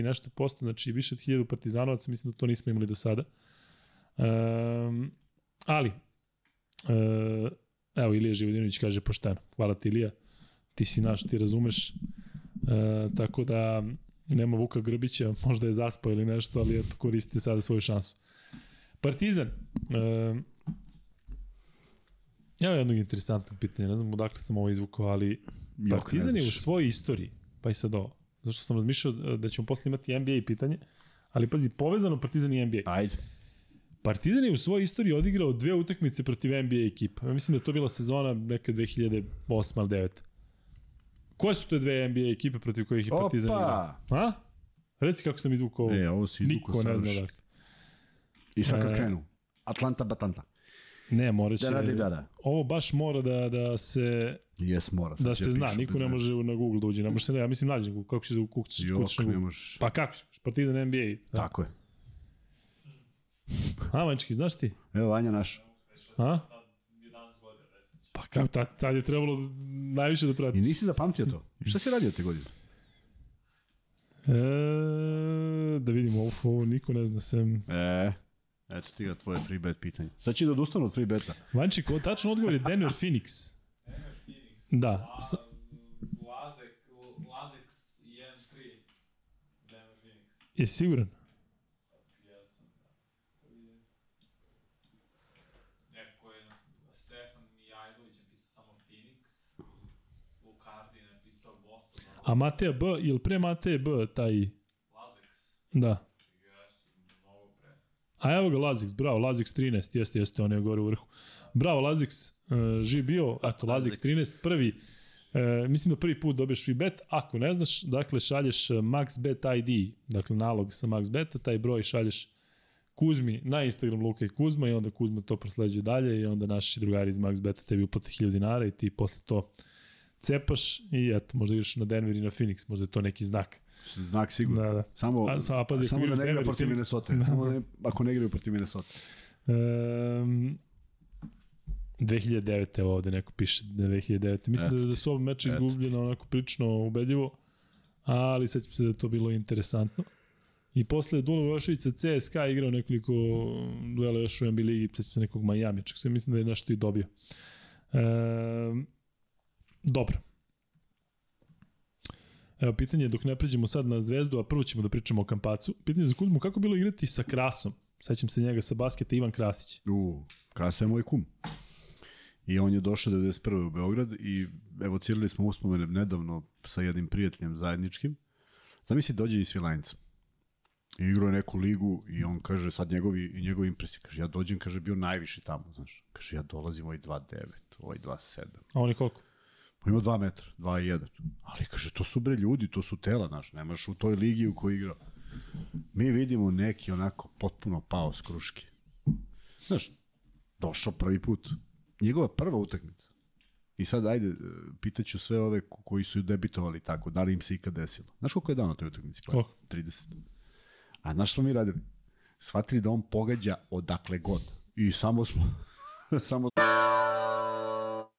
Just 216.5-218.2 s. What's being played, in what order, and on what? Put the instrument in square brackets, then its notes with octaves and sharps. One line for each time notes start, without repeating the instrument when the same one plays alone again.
[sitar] A2 D5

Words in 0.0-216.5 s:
nešto posto, znači više od 1000 Partizanovaca, mislim da to nismo imali do sada. E, ali, e, evo Ilija Živodinović kaže pošteno. Hvala ti Ilija, ti si naš, ti razumeš. E, tako da nema Vuka Grbića, možda je zaspao ili nešto, ali eto koristite sada svoju šansu. Partizan. E, Evo jednog interesantnog pitanja, ne znam odakle sam ovo izvukao, ali Jok, Partizan je u svojoj istoriji, pa i sad ovo, zašto sam razmišljao da ćemo posle imati NBA pitanje, ali pazi, povezano Partizan i NBA. Ajde. Partizan je u svojoj istoriji odigrao dve utakmice protiv NBA ekipa. Ja mislim da je to bila sezona neka 2008 ili 2009. Koje su te dve NBA ekipe protiv kojih je Partizan Opa! igrao? A? Reci kako sam izvukao ovo. E, ovo si izvukao Niko ne zna dakle. I sad kad E, krenu. Atlanta Batanta. Ne, mora će... Da radi, da, da. Ovo baš mora da, da se Jes, mora. sad da će se zna, niko ne može na Google da uđe. Ne može se, ja mislim nađe na Google. Kako ćeš da kućeš, Jok, kućeš na ne Google? možeš. Pa kako ćeš? Partizan NBA. Da. Tako je. A, Vančki, znaš ti? Evo, Vanja naš. A? Pa kako, tad, tad je trebalo najviše da prati. I nisi zapamtio to? Šta si radio te godine? E, da vidimo, ovo, ovo niko ne zna sem... E, eto ti ga tvoje free bet pitanje. Sad će da odustanu od free beta. Vanček, ovo tačno odgovor je Denver Phoenix. Da. Sa, Lazek, Lazek 1-3, Denver Phoenix. je siguran? Jesam, da. Neko je, Stefan Mijajlović je pisao samo Phoenix, Lukardi je napisao Boston, A Mateja B, ili pre Mateja B taj... Lazek, Da. A evo ga Lazix, bravo, Lazix 13, jeste, jeste, on je gore u vrhu. Bravo Lazix, uh, živ bio, eto, Lazix 13, prvi, uh, mislim da prvi put dobiješ free bet, ako ne znaš, dakle, šalješ uh, MaxBet ID, dakle, nalog sa MaxBeta, taj broj šalješ Kuzmi na Instagram Luka i Kuzma i onda Kuzma to prosleđuje dalje i onda naši drugari iz MaxBeta tebi uplate 1000 dinara i ti posle to cepaš i eto, možda ideš na Denver i na Phoenix, možda je to neki znak. Znak sigurno. Da, da. Samo, A, samo, pazi, samo da igraju ne igra Denver i protiv. Minnesota. Da. Samo ne, ako ne igraju protiv Minnesota. Um, 2009. evo ovde neko piše da je 2009. Mislim Eto da, da su oba meča Eto izgubljena onako prilično ubedljivo, ali sećam se da je to bilo interesantno. I posle Dula Voševića CSKA igrao nekoliko duela još u NBA ligi, sećam se nekog Miami, čak se mislim da je nešto i dobio. Um, dobro. Evo, pitanje je dok ne pređemo sad na zvezdu, a prvo ćemo da pričamo o Kampacu. Pitanje za Kuzmu, kako bilo igrati sa Krasom? Sećam se njega sa basketa, Ivan Krasić. U, Krasa je moj kum. I on je došao 91. u Beograd i evocirali smo uspomene nedavno sa jednim prijateljem zajedničkim. Zamisli, dođe iz Svilajnca. I igrao je neku ligu i on kaže, sad njegovi, i njegovi impresije, kaže, ja dođem, kaže, bio najviši tamo, znaš. Kaže, ja dolazim ovaj 2.9, ovaj 2.7. A on je koliko? Pa ima 2 metra, 2.1. Ali kaže, to su bre ljudi, to su tela, znaš, nemaš u toj ligi u kojoj igrao. Mi vidimo neki onako potpuno pao s kruške. Znaš, došao prvi put. Njegova prva utakmica. I sad, ajde, e, pitaću sve ove ko- koji su debitovali tako, da li im se ikad desilo. Znaš koliko je dao na toj utakmici? Pa, Koliko? 30. A znaš što mi radili? Shvatili da on pogađa odakle god. I samo smo, samo